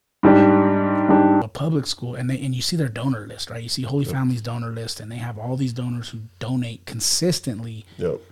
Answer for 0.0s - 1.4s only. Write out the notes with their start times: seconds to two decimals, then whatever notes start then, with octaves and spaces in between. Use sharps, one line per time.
0.23 G#2 G3 D4 G4
1.09 G#2 G3 D4 G4